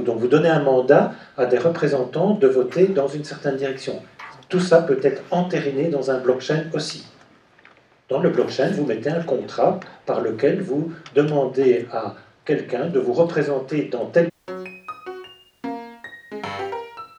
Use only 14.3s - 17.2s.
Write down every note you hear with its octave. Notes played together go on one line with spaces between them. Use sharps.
F#3
D#7
D#6
F#4
F7
A#3
A#6
G#3
G2
G4
A#4
E6